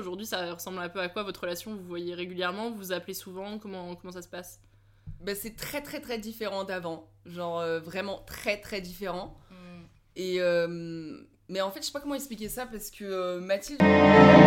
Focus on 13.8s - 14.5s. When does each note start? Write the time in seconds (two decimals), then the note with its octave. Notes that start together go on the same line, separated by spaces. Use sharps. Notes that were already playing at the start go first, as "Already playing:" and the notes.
Already playing: F2 D3 G3 C4 D#4
14.11 A4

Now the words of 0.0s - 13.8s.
Aujourd'hui, ça ressemble un peu à quoi votre relation? Vous vous voyez régulièrement Vous vous appelez souvent Comment comment ça se passe? Bah, c'est très très très différent d'avant. Genre euh, vraiment très très différent. Hmm. Et euh, mais en fait, je sais pas comment expliquer ça parce que euh, Mathilde,